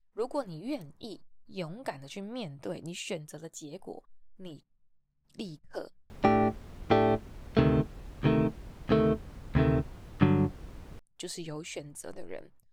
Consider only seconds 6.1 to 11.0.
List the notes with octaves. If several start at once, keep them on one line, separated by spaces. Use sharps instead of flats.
A2 A3 D4 G4
A2 A3 D4 G4
D2 C3 D#3 A3
D2 C3 D#3 A3
D2 C3 D#3 A3
D2 C3 D#3 A3
G2 D3 F#3